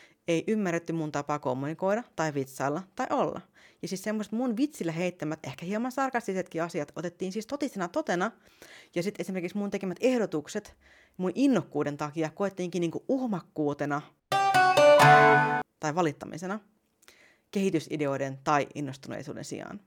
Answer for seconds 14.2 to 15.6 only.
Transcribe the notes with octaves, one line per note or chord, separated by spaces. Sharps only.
G4
F#4
D4
D3 A3 B3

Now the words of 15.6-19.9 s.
tai valittamisena– kehitysideoiden tai innostuneisuuden sijaan.